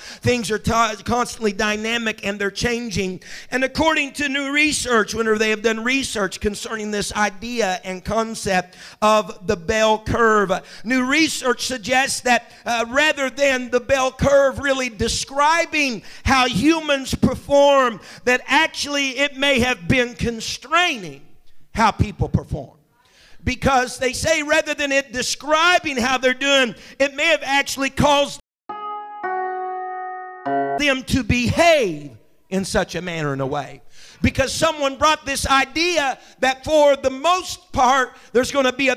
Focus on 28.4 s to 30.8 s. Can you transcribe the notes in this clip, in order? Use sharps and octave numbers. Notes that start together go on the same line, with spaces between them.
G#4
F#4
C#3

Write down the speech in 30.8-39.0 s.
them to behave in such a manner and a way. Because someone brought this idea that for the most part, there's going to be a